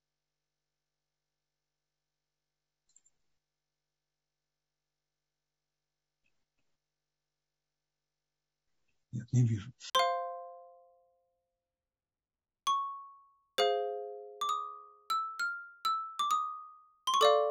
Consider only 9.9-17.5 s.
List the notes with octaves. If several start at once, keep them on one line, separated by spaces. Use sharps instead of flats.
C5 F5 C6
C#6
G#4 C5 F5
D6
D#6
E6
F6
E6
D6
D#6
C6
C#6
A4 D5 F5 D6